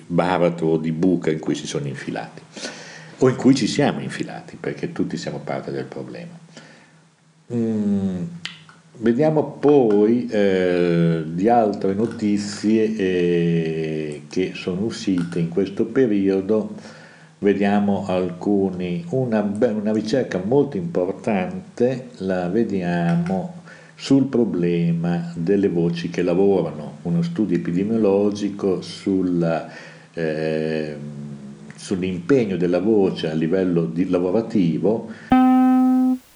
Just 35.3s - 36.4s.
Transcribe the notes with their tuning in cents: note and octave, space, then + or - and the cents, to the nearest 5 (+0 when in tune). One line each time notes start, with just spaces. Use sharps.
C4 -35